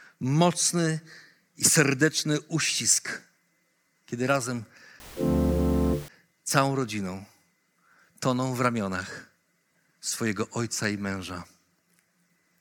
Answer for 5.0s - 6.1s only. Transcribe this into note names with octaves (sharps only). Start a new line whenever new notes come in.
D2 D3 F3 A3 C4
A3 C4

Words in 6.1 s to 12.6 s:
całą rodziną toną w ramionach swojego ojca i męża.